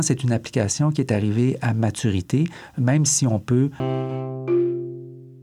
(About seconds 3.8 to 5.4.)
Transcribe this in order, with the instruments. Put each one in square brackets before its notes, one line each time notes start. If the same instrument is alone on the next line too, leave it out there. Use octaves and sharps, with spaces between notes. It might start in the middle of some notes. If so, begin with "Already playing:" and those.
Already playing: [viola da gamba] C3 [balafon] E4
[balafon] F4